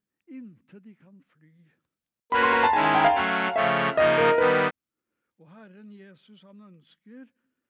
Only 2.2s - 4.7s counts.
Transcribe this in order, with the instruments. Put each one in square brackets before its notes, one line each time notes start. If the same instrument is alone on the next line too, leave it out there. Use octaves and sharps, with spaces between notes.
[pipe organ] A#3 C#4 F#4 B4 [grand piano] B5
[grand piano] C6
A#5
A5
[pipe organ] D#3 G#3 C#4 E4 [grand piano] G#5
[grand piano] G#5
G5
F5
[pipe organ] F#3 A3 C#4
[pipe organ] C#3 F3 A3 C#4 [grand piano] E5
[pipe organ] C#3 F3 A#3 D#4 [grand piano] D#5
[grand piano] A#4
[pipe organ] D#3 G3 B3 [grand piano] B4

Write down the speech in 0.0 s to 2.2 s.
inntil de kan fly.